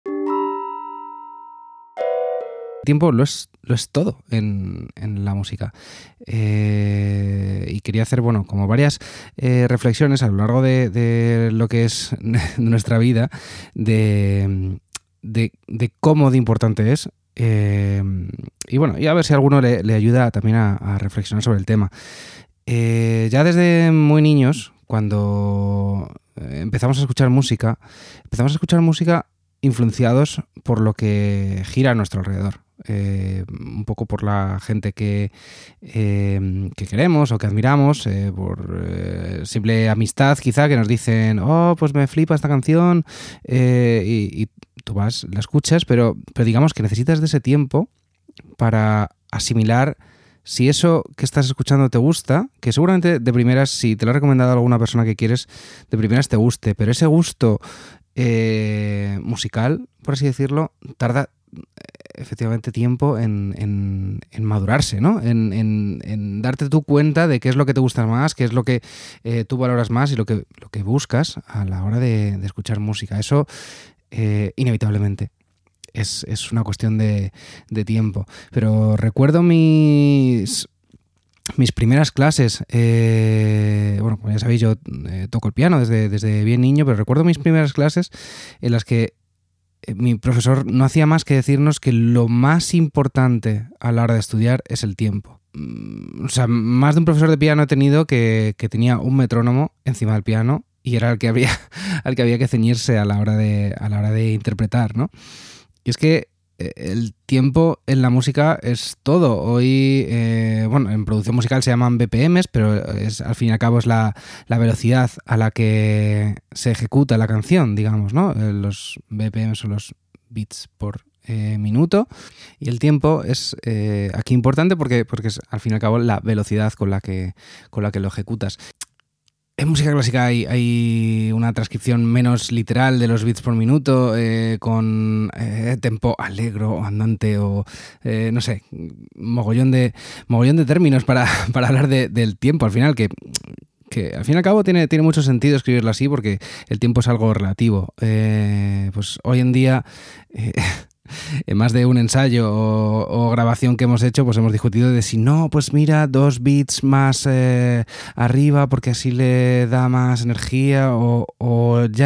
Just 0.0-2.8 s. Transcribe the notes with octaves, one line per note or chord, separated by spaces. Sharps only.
D4 G4
A#5 B5 E6
B4 C5 D5 E5 F#5
A#4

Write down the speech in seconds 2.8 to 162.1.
tiempo lo es, lo es todo en, la música. Eh, y quería hacer, bueno, como varias eh, reflexiones a lo largo de, lo que es nuestra vida, de, cómo de importante es y bueno, y a ver si alguno le, ayuda también a, reflexionar sobre el tema. Eh, ya desde muy niños, cuando eh, empezamos a escuchar música, empezamos a escuchar música influenciados por lo que gira a nuestro alrededor. Eh, un poco por la gente que, que queremos o que admiramos, por simple amistad quizá, que nos dicen, oh, pues me flipa esta canción, y, y, tú vas, la escuchas, pero, pero digamos que necesitas de ese tiempo para asimilar si eso que estás escuchando te gusta, que seguramente de primeras, si te lo ha recomendado alguna persona que quieres, de primeras te guste, pero ese gusto eh, musical, por así decirlo, tarda eh, efectivamente tiempo en, madurarse, ¿no? En, darte tu cuenta de qué es lo que te gusta más, qué es lo que eh, tú valoras más y lo que, lo que buscas a la hora de, escuchar música. Eso, inevitablemente es, una cuestión de, tiempo. Pero recuerdo mis, mis primeras clases, eh, bueno, como ya sabéis, yo eh, toco el piano desde, desde bien niño, pero recuerdo mis primeras clases en las que eh, mi profesor no hacía más que decirnos que lo más importante a la hora de estudiar es el tiempo. Mm, o sea, más de un profesor de piano he tenido que, tenía un metrónomo encima del piano y era el que había, al que había que ceñirse a la hora de, a la hora de interpretar, ¿no? Y es que el tiempo en la música es todo. Hoy, eh, bueno, en producción musical se llaman BPMs, pero es, al fin y al cabo es la, velocidad a la que se ejecuta la canción, digamos, ¿no? Eh, los BPMs son los beats por minuto. Y el tiempo es aquí importante porque, porque es al fin y al cabo la velocidad con la que, con la que lo ejecutas. En música clásica hay, una transcripción menos literal de los beats por minuto, eh, con eh, tempo alegro andante o eh, no sé, mogollón de, mogollón de términos para, hablar del tiempo al final, que, que al fin y al cabo tiene, tiene mucho sentido escribirlo así porque el tiempo es algo relativo. pues hoy en día en más de un ensayo o, grabación que hemos hecho, pues hemos discutido de si no, pues mira, dos bits más eh, arriba porque así le da más energía o, ya